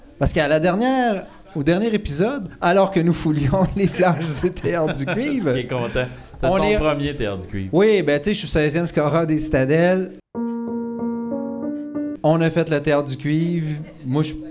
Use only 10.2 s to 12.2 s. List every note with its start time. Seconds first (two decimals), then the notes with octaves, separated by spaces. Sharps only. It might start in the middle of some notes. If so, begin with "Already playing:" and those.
10.35 A#3
10.67 A#3
10.99 A#3
11.31 C#4
11.62 D4
11.95 D4